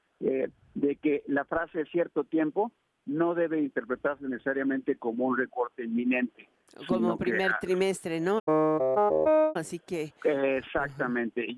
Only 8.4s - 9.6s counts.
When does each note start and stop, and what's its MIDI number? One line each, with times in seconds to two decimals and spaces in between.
8.48 8.78 51
8.80 8.96 48
8.97 9.05 56
9.10 9.24 39
9.26 9.48 63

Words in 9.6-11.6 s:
Así que... Exactamente.